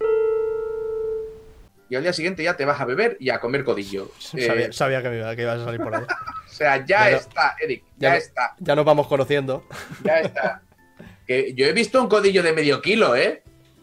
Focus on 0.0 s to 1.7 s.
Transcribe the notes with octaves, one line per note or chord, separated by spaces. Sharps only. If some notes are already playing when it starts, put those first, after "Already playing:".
A4 A#4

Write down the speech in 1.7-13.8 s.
y al día siguiente ya te vas a beber y a comer codillo. Eh, Sabía, sabía que, me iba, que ibas a salir por ahí. o sea, ya Ya no- está, Eric, ya está. Ya nos vamos conociendo. Ya está. Que yo he visto un codillo de medio kilo, ¿eh?